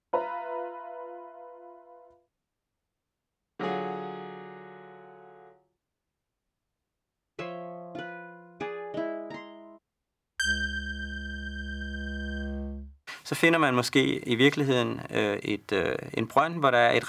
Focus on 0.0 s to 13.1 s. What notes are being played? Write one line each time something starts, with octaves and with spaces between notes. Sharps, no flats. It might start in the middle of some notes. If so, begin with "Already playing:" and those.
F4 B4 E5 A#5
D3 F#3 F4 G#4
F3 C#5 E5 C6
F4 B4
G#4 B4 D5 A5
G#3 E4
A#5 C6
C#2 G6